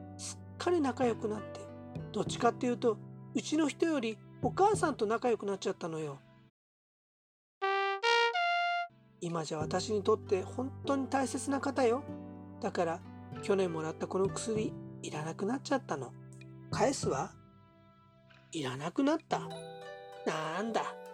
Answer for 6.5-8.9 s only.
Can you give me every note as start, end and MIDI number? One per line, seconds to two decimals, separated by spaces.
7.62 7.95 67
8.03 8.29 70
8.34 8.82 77